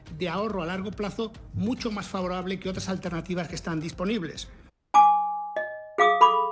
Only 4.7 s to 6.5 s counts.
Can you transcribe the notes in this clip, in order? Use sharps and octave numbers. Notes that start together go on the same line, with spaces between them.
G#5 A5 D6
D#5
G#4 F5 D6 D#6
A4 B5 C#6 D6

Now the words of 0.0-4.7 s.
de ahorro a largo plazo mucho más favorable que otras alternativas que están disponibles